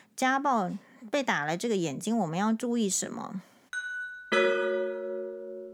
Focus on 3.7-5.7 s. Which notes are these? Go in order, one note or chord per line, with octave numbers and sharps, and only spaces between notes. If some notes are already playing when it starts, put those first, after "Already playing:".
F#6
A3 F#4 A#4 C#5 E6 F#6